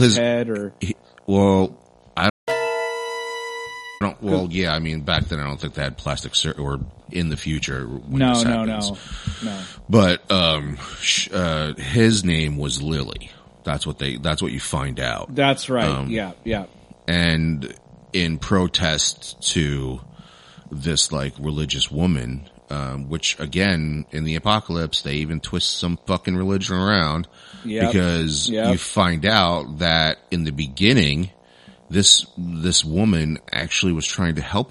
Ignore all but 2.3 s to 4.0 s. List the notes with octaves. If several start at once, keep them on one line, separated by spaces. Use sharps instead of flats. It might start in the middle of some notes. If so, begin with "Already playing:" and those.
A#4 E5 F5 A5 B5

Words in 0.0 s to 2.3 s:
his- head or He- well, I